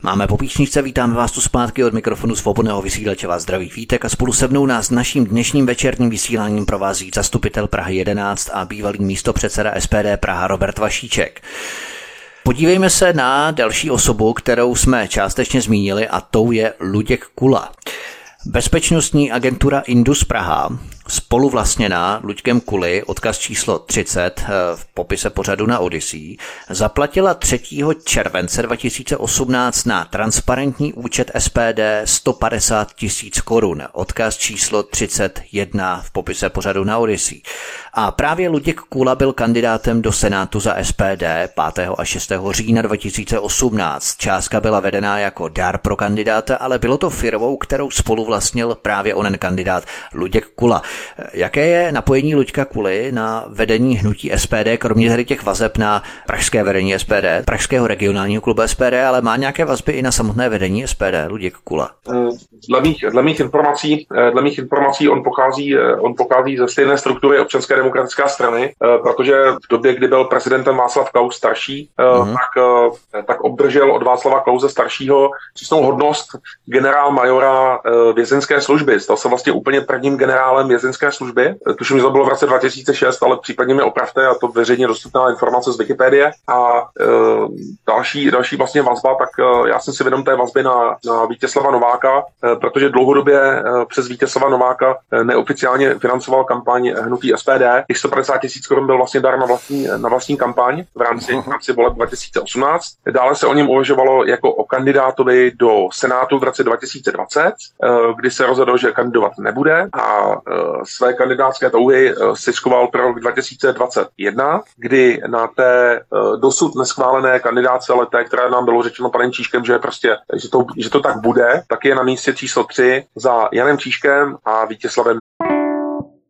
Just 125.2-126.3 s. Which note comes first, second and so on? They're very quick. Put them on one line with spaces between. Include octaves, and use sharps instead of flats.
E4 F#4 D4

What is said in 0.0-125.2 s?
Máme po písničce, vítáme vás tu zpátky od mikrofonu svobodného vysílače vás zdraví vítek a spolu se mnou nás naším dnešním večerním vysíláním provází zastupitel Prahy 11 a bývalý místo předseda SPD Praha Robert Vašíček. Podívejme se na další osobu, kterou jsme částečně zmínili a tou je Luděk Kula. Bezpečnostní agentura Indus Praha spoluvlastněná Luďkem Kuli, odkaz číslo 30 eh, v popise pořadu na Odyssey, zaplatila 3. července 2018 na transparentní účet SPD 150 tisíc korun, odkaz číslo 31 v popise pořadu na Odyssey. A právě Luděk Kula byl kandidátem do Senátu za SPD 5. a 6. října 2018. Částka byla vedená jako dar pro kandidáta, ale bylo to firmou, kterou spoluvlastnil právě onen kandidát Luděk Kula. Jaké je napojení Luďka Kuly na vedení hnutí SPD, kromě tady těch vazeb na pražské vedení SPD, pražského regionálního klubu SPD, ale má nějaké vazby i na samotné vedení SPD, Luděk Kula? Eh, dle mých, dle mých informací, eh, dle mých informací on pochází, eh, on pochází ze stejné struktury občanské demokratické strany, protože v době, kdy byl prezidentem Václav Klaus starší, uh-huh. tak, tak obdržel od Václava Klauze staršího přísnou hodnost generál majora vězenské služby. Stal se vlastně úplně prvním generálem vězenské služby. Tuším, že to bylo v roce 2006, ale případně mi opravte, a to veřejně dostupná informace z Wikipedie. A e, další, další vlastně vazba, tak e, já jsem si vědom té vazby na, na Vítězslava Nováka, e, protože dlouhodobě e, přes Vítězslava Nováka e, neoficiálně financoval kampaň hnutí SPD. Těch 150 tisíc korun byl vlastně dar na vlastní, na vlastní kampaň v rámci, v rámci voleb 2018. Dále se o něm uvažovalo jako o kandidátovi do Senátu v roce 2020, e, kdy se rozhodl, že kandidovat nebude a e, své kandidátské touhy si schoval pro rok 2021, kdy na té dosud neschválené kandidáce, ale té, která nám bylo řečeno panem Číškem, že prostě, že to, že to tak bude, tak je na místě číslo 3 za Janem Číškem a Vítězslavem